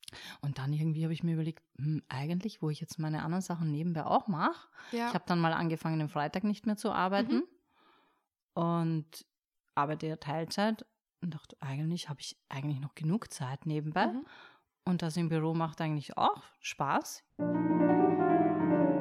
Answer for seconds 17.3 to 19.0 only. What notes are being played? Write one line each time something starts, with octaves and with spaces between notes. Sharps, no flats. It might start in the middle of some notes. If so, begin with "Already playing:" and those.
A#2 F3 D4
D#4
A#2 F3 D#4
D4
F#4
G#2 E3 G4
F#4
F4
G#2 E3 E4
G2 D3 F3 D#4
D4
C#4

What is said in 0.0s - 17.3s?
und dann irgendwie habe ich mir überlegt, hm, eigentlich, wo ich jetzt meine anderen Sachen nebenbei auch mache, ja. ich habe dann mal angefangen, am Freitag nicht mehr zu arbeiten und arbeite ja Teilzeit und dachte, eigentlich habe ich eigentlich noch genug Zeit nebenbei. Mhm. Und das im Büro macht eigentlich auch Spaß.